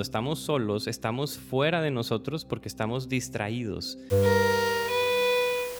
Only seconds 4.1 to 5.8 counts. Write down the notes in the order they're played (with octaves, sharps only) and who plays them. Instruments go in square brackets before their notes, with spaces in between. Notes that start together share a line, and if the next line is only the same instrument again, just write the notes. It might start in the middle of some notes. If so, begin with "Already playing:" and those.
Already playing: [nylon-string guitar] G2
[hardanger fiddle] A#4
B4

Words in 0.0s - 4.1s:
estamos solos, estamos fuera de nosotros porque estamos distraídos.